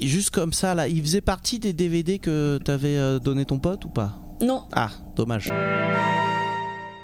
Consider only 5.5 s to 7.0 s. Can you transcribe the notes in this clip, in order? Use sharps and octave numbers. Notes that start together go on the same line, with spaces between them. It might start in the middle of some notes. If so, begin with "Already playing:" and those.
Already playing: A2 E3 G3
A#5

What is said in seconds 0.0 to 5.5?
Juste comme ça, là, il faisait partie des DVD que t'avais donné ton pote ou pas? Non, Ah, dommage.